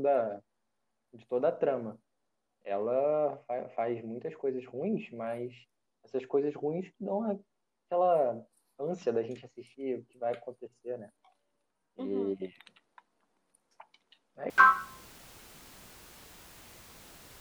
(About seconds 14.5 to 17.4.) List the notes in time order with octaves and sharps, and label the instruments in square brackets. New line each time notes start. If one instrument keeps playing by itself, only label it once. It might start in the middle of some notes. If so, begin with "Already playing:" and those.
[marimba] C6 C#6 E6 F#6 G6